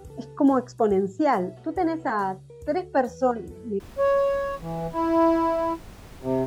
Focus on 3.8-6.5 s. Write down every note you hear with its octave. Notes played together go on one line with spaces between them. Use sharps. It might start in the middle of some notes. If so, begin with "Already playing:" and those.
C#5
E3
E4
C3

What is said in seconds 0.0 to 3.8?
es como exponencial. Tú tenés a tres personas, me